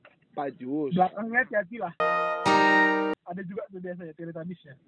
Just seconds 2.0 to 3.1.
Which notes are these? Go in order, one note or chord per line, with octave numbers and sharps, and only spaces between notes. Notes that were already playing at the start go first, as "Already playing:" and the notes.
Already playing: F3 C4 F4 A#4 D#5
G3 D#4 G4 A#4 A#5